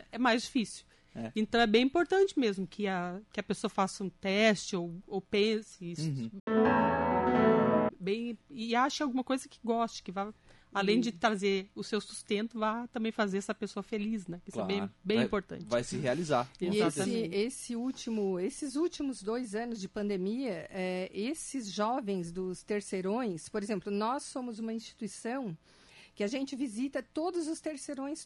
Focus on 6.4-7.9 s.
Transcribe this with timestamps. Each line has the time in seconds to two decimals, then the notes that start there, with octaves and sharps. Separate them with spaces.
6.47 A3
6.57 B3
6.65 E2 C#4
6.88 E2
7.00 B3
7.11 F#3
7.27 B3
7.35 E2 A3
7.58 B2
7.70 D#4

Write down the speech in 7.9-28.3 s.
bem e ache alguma coisa que goste, que vá além de trazer o seu sustento, vá também fazer essa pessoa feliz, né? Isso claro. é bem, bem vai, importante. Vai se realizar. E esse, esse, último, esses últimos dois anos de pandemia, é, esses jovens dos terceirões, por exemplo, nós somos uma instituição que a gente visita todos os terceirões